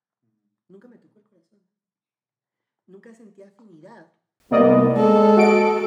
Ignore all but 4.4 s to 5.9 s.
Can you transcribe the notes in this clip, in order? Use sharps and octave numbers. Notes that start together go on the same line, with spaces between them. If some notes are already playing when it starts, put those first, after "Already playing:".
C2 G#2 A#3 B3 D5 D#5
G#3 A4
F#4 D#5 D7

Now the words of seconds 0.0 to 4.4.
Nunca me tocó el corazón. Nunca sentí afinidad.